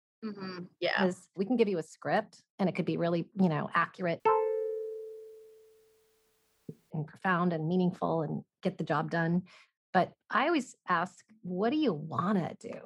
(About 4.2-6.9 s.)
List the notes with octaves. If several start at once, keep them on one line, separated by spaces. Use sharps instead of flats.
A4 A#4 C5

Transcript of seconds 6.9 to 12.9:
and profound and meaningful and get the job done. But I always ask, what do you want to do?